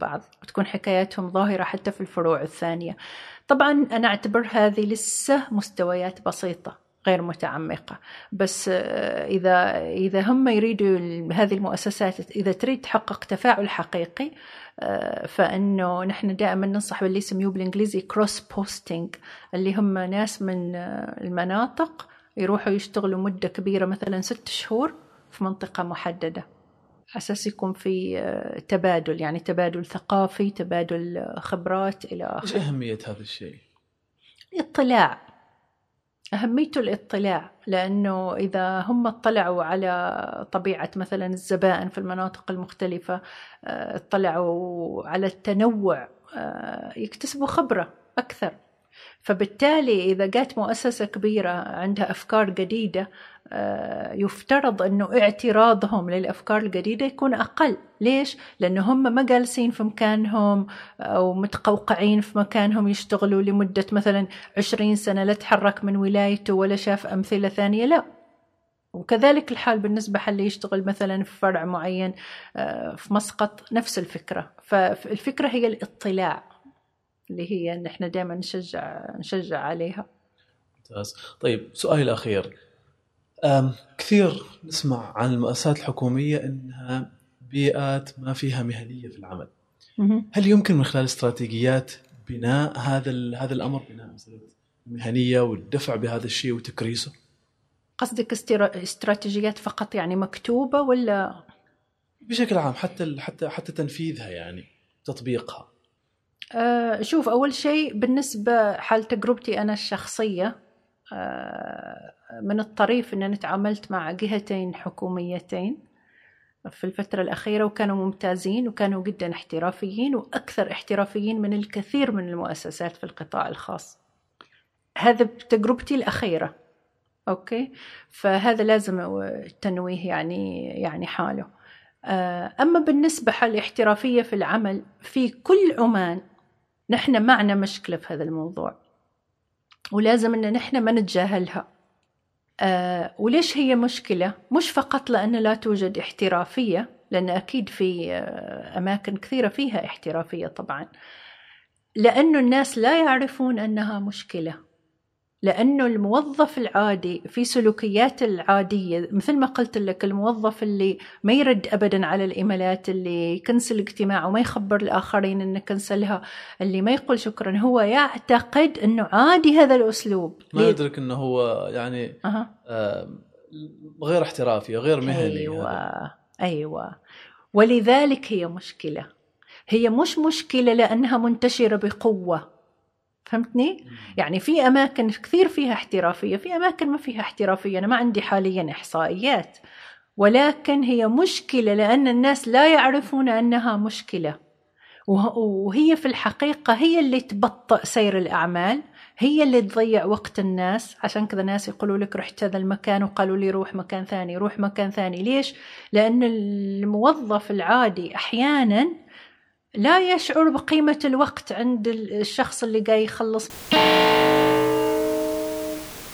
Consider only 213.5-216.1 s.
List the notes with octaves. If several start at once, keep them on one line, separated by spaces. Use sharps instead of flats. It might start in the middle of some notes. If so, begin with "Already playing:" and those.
D#4 A4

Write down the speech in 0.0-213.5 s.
بعض وتكون حكاياتهم ظاهرة حتى في الفروع الثانية. طبعا أنا أعتبر هذه لسه مستويات بسيطة غير متعمقة. بس آه، إذا إذا هم يريدوا هذه المؤسسات إذا تريد تحقق تفاعل حقيقي آه، فإنه نحن دائما ننصح باللي يسميه بالإنجليزي كروس بوستينج اللي هم ناس من آه، المناطق يروحوا يشتغلوا مدة كبيرة مثلا ست شهور في منطقة محددة. أساس يكون في تبادل يعني تبادل ثقافي تبادل خبرات إلى آخره إيش أهمية هذا الشيء؟ اطلاع أهميته الاطلاع لأنه إذا هم اطلعوا على طبيعة مثلا الزبائن في المناطق المختلفة آه، اطلعوا على التنوع آه، يكتسبوا خبرة أكثر. فبالتالي إذا جات مؤسسة كبيرة عندها أفكار جديدة آه، يفترض أنه اعتراضهم للأفكار الجديدة يكون أقل. ليش؟ لأنه هم ما جالسين في مكانهم أو متقوقعين في مكانهم يشتغلوا لمدة مثلا عشرين سنة لا تحرك من ولايته ولا شاف أمثلة ثانية لا. وكذلك الحال بالنسبة حل يشتغل مثلا في فرع معين آه، في مسقط نفس الفكرة. فالفكرة هي الاطلاع. اللي هي إن إحنا دائما نشجع نشجع عليها. ممتاز. طيب سؤالي الاخير كثير نسمع عن المؤسسات الحكومية إنها بيئات ما فيها مهنية في العمل. هل يمكن من خلال استراتيجيات بناء هذا هذا الأمر بناء المهنية والدفع بهذا الشيء وتكريسه؟ قصدك استراتيجيات فقط يعني مكتوبة ولا؟ بشكل عام حتى حتى حتى تنفيذها يعني تطبيقها. أه شوف أول شيء بالنسبة حال تجربتي أنا الشخصية أه من الطريف أن أنا تعاملت مع جهتين حكوميتين في الفترة الأخيرة وكانوا ممتازين وكانوا جدا احترافيين وأكثر احترافيين من الكثير من المؤسسات في القطاع الخاص. هذا تجربتي الأخيرة أوكي؟ فهذا لازم التنويه يعني يعني حاله. آه، أما بالنسبة حال احترافية في العمل في كل عمان نحن معنا مشكلة في هذا الموضوع. ولازم إن نحن ما نتجاهلها. آه وليش هي مشكلة؟ مش فقط لأن لا توجد احترافية لأن أكيد في آه أماكن كثيرة فيها احترافية طبعا. لأنه الناس لا يعرفون أنها مشكلة. لأنه الموظف العادي في سلوكيات العادية مثل ما قلت لك الموظف اللي ما يرد أبدا على الإيميلات اللي يكنسل الاجتماع وما يخبر الآخرين أنه كنسلها اللي ما يقول شكرا هو يعتقد أنه عادي هذا الأسلوب. ما يدرك أنه هو يعني أه. آه غير احترافي غير مهني أيوة هذا. أيوة. ولذلك هي مشكلة. هي مش مشكلة لأنها منتشرة بقوة. فهمتني؟ يعني في أماكن كثير فيها احترافية، في أماكن ما فيها احترافية، أنا ما عندي حاليا إحصائيات. ولكن هي مشكلة لأن الناس لا يعرفون أنها مشكلة. وهي في الحقيقة هي اللي تبطئ سير الأعمال، هي اللي تضيع وقت الناس. عشان كذا ناس يقولوا لك رحت هذا المكان وقالوا لي روح مكان ثاني روح مكان ثاني. ليش؟ لأن الموظف العادي أحيانا لا يشعر بقيمة الوقت عند الشخص اللي جاي يخلص